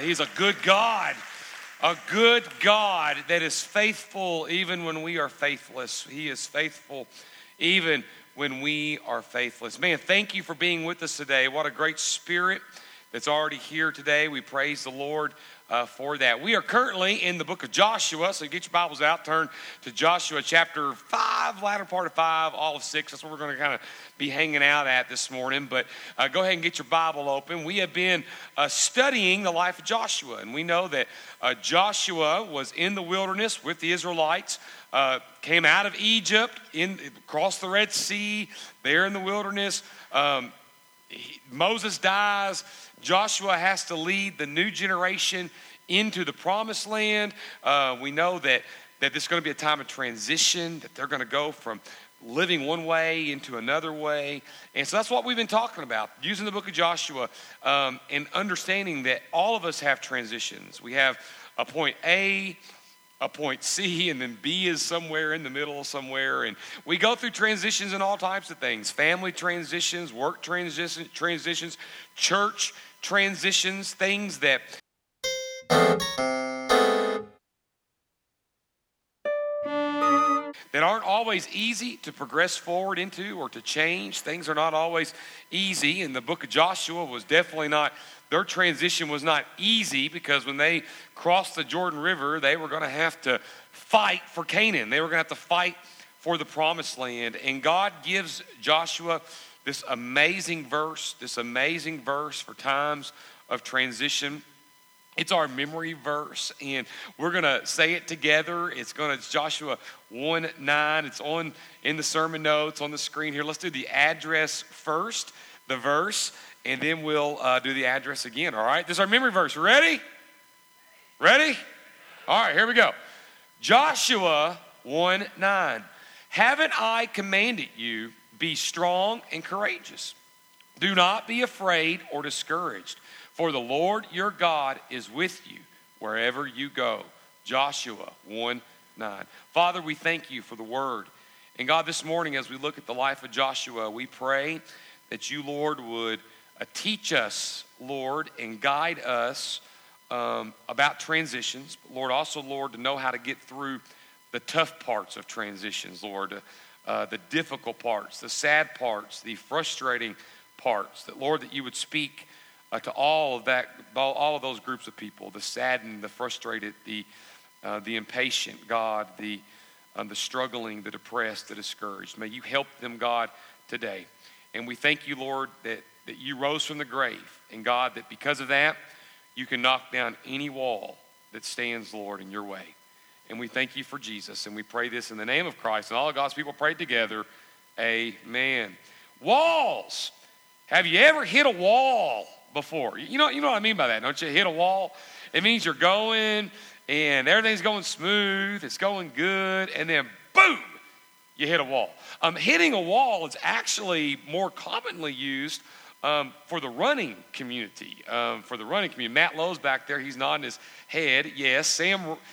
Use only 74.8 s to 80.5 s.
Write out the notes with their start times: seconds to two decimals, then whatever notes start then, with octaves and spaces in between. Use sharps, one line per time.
75.24 C5
75.70 E2 F3 G#3 A3 C4
76.00 C#5 A#5
76.18 C3
76.70 G#3 A3 B3 C4 F4
79.25 D5
79.66 D4
80.01 A#4 D#6